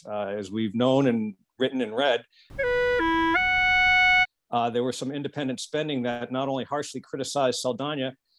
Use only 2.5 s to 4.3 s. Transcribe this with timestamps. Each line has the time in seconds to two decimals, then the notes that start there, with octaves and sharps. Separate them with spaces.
2.59 C#5
2.63 B4
3.00 E4
3.35 F#5